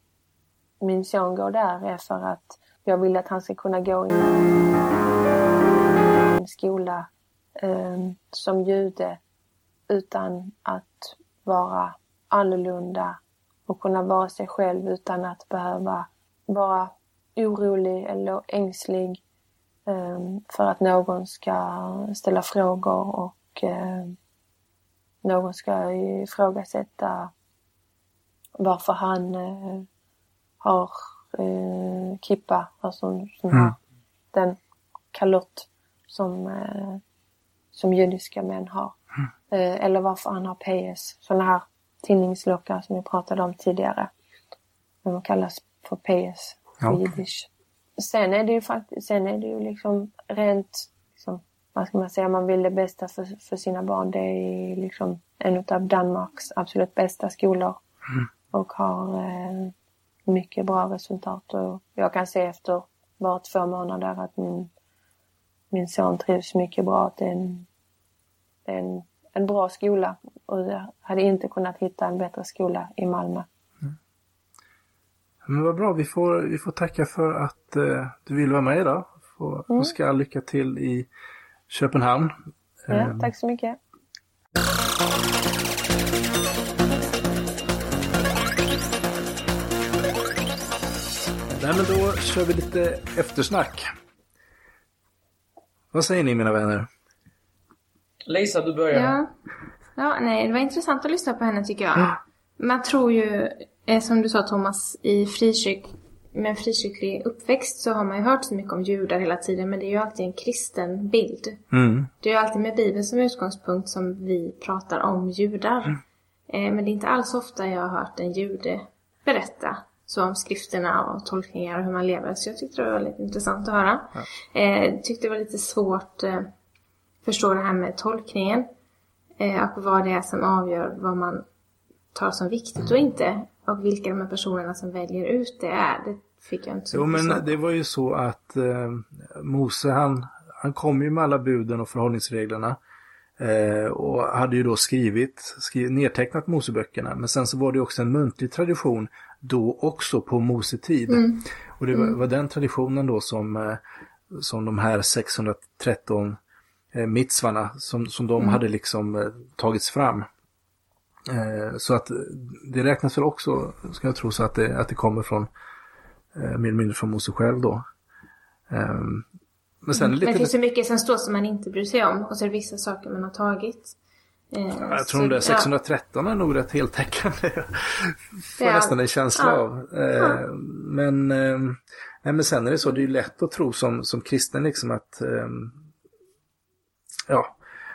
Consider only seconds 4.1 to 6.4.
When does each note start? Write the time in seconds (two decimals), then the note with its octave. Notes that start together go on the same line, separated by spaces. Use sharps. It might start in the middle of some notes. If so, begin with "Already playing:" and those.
Already playing: F3 G#3 C5
4.20 A#1
4.37 F3
4.55 A#1
4.73 A#1
4.90 G#2
5.08 G#3
5.25 F3 D5
5.44 F3
5.61 G#2 G4
5.79 F3
5.96 F3 G#4
6.13 G#2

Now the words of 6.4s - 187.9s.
en skola eh, som jude utan att vara annorlunda och kunna vara sig själv utan att behöva vara orolig eller ängslig för att någon ska ställa frågor och eh, någon ska ifrågasätta varför han eh, har eh, kippa, alltså Mm. den kalott som, eh, som judiska män har. Eh, eller varför han har PS, såna här tinningslockar som vi pratade om tidigare. De kallas för PS på Ja, jiddisch. Sen är det ju faktiskt, sen är det ju liksom rent, liksom, vad ska man säga, man vill det bästa för, för sina barn. Det är liksom en av Danmarks absolut bästa skolor. Och har eh, mycket bra resultat. Och jag kan se efter bara två månader att min, min son trivs mycket bra. Att det är en, en, en bra skola. Och jag hade inte kunnat hitta en bättre skola i Malmö. Men vad bra, vi får, vi får tacka för att eh, du vill vara med idag. Får Mm. önska all lycka till i Köpenhamn. Ja, Eh, tack så mycket. Nej, men då kör vi lite eftersnack. Vad säger ni mina vänner? Lisa, du börjar. Ja. ja, nej, det var intressant att lyssna på henne tycker jag. Man tror ju, som du sa Thomas, i frikyrk, med en frikyrklig uppväxt så har man ju hört så mycket om judar hela tiden men det är ju alltid en kristen bild. Mm. Det är ju alltid med Bibeln som utgångspunkt som vi pratar om judar. Eh, men det är inte alls ofta jag har hört en jude berätta så om skrifterna och tolkningar och hur man lever. Så jag tyckte det var väldigt intressant att höra. Eh, tyckte det var lite svårt eh, förstå det här med tolkningen. Eh, och vad det är som avgör vad man tar som viktigt och inte. Och vilka de här personerna som väljer ut det är. Det fick jag inte så Jo, men på. det var ju så att eh, Mose han, han kom ju med alla buden och förhållningsreglerna. Eh, och hade ju då skrivit, skrivit, nedtecknat Moseböckerna. Men sen så var det också en muntlig tradition då också på Mose tid. Och det var, var den traditionen då som, eh, som de här 613 eh, mitzvarna som, som de hade liksom eh, tagits fram. Eh, så att det räknas väl också, ska jag tro, så att det, att det kommer från eh, mer eller mindre från Mose själv då. Ehm, men sen är det Men lite... det finns så mycket som står som man inte bryr sig om. Och så är det vissa saker man har tagit. Eh, jag så- tror de där ja. 613 är nog rätt heltäckande. Får Ja. nästan en känsla Ja. av. Eh, Men, eh, nej, men sen är det så, det är ju lätt att tro som, som kristen liksom att eh, ja,